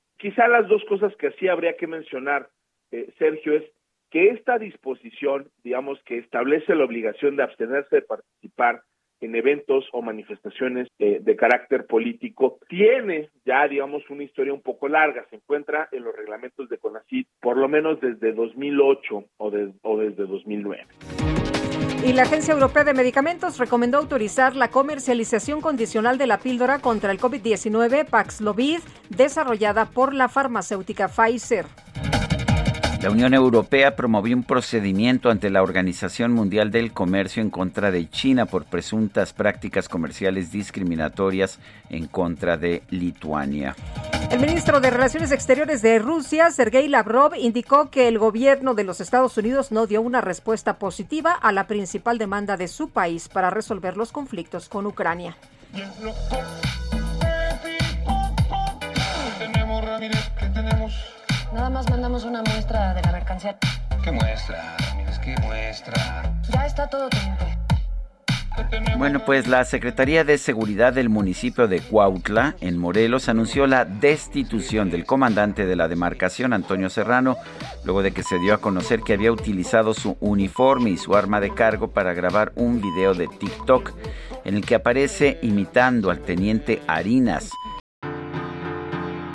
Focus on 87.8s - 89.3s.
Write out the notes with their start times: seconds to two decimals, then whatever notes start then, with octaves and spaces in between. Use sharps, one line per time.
88.03 F1 F2 D3 F3
88.32 F1 F2 D3 F3
88.62 F1 F2 D3 F3
88.92 F1 F2 D3 F3